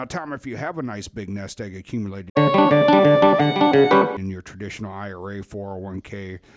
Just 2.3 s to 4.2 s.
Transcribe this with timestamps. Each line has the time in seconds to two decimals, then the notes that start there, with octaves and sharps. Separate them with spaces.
2.36 D3 C#5
2.54 G3 D4
2.71 D3 D5
2.88 G3 D4
3.05 D3
3.22 G3 D4
3.39 D3 F#5
3.56 G3
3.61 D4
3.73 C#3
3.91 G3 C#4 G4 B4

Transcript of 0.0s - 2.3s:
tom if you have a nice big nest egg accumulated